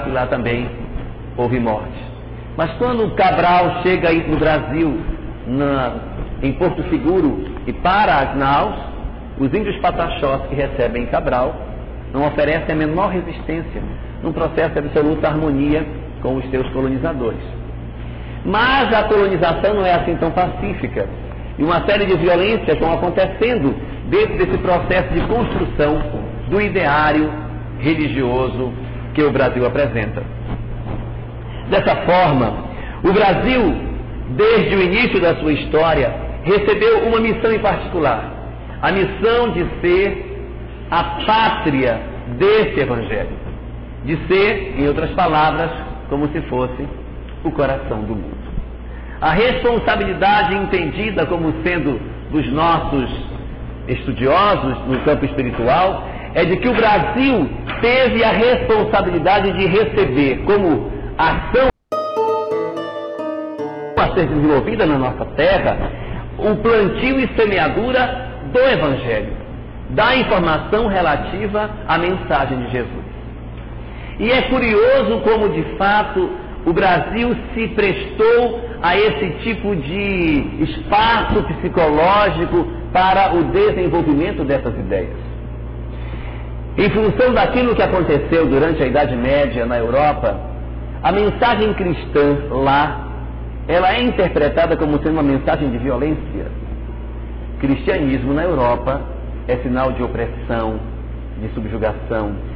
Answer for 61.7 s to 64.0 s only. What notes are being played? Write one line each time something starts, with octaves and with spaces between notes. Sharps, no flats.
D#5
A4
D#5
E3
D5
D#4
D3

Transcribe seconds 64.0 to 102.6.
a ser desenvolvida na nossa terra o plantio e semeadura do Evangelho da informação relativa à mensagem de Jesus. E é curioso como, de fato, o Brasil se prestou a esse tipo de espaço psicológico para o desenvolvimento dessas ideias. Em função daquilo que aconteceu durante a Idade Média na Europa, a mensagem cristã lá, ela é interpretada como sendo uma mensagem de violência. Cristianismo na Europa é sinal de opressão, de subjugação,